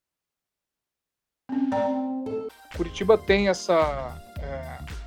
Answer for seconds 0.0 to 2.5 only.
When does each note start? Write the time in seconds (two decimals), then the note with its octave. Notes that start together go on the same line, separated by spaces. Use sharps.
1.49 C4 C#4
1.72 C4 D5 G5 A#5
2.26 A4